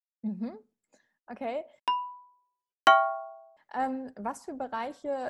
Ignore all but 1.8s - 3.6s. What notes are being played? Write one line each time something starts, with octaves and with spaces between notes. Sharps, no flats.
B5
E5 G5 C#6 F6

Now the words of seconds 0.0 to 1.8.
Mhm. Okay.